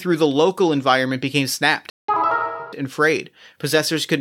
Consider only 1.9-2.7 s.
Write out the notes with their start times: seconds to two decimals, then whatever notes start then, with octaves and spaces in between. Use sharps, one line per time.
2.08 G#4
2.16 E4
2.24 E5
2.31 A#4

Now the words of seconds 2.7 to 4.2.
and frayed. Possessors could